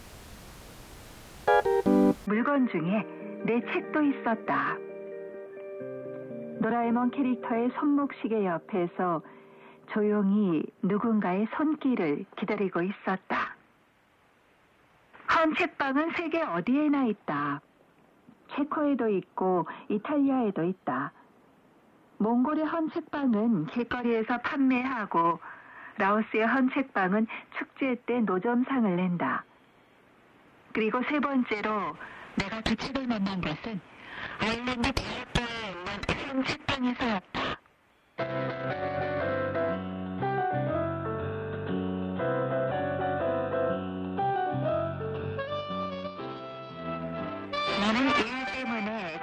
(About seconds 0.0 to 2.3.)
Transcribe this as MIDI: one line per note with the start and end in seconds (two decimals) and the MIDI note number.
1.48 1.60 68
1.48 1.60 71
1.48 1.60 74
1.48 1.60 77
1.48 1.60 80
1.65 1.80 67
1.65 1.80 70
1.86 2.11 55
1.86 2.11 59
1.86 2.11 62